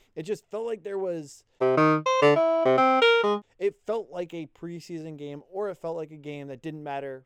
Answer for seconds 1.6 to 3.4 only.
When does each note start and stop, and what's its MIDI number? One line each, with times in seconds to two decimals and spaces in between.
1.61 1.76 48
1.77 1.96 51
2.06 2.18 72
2.22 2.31 50
2.36 2.64 64
2.65 2.73 48
2.78 2.99 60
3.02 3.20 70
3.23 3.34 56